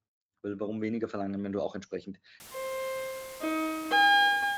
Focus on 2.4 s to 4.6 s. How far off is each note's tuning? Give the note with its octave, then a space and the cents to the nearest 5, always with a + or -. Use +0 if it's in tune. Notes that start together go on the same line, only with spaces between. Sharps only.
C5 +10
D#4 +30
G#5 -45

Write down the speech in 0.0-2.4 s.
weil warum weniger verlangen, wenn du auch entsprechend